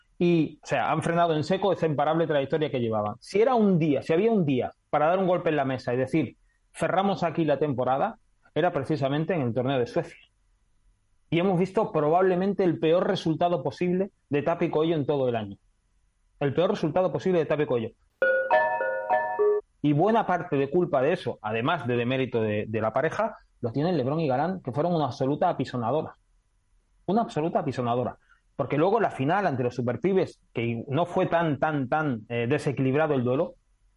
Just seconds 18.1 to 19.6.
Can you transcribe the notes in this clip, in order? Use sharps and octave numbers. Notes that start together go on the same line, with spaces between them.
C5
D#5 F#5 A#5
C5
D#5 F#5 A#5
G#4